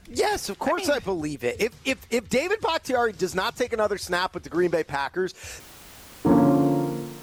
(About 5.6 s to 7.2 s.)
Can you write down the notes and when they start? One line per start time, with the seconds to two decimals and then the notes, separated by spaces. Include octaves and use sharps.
6.25 D3 F3 A#3 C#4